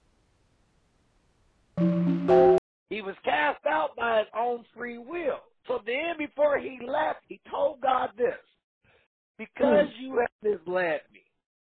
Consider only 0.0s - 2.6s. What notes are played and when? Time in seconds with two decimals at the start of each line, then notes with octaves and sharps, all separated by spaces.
1.78 F3 E4
2.07 C#4
2.28 F#4 C5 E5 G5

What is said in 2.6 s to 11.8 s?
He was cast out by his own free will. So then before he left, he told God this. Because mm. you have misled me.